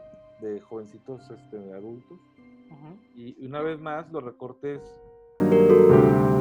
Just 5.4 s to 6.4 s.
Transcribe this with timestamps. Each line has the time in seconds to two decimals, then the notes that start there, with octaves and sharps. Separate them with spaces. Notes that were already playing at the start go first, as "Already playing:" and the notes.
Already playing: G2 D#3 F#3 A#3 D#4
5.52 G4 A#4
5.70 F#4 A4
5.89 D2 C3 G3 C4 G4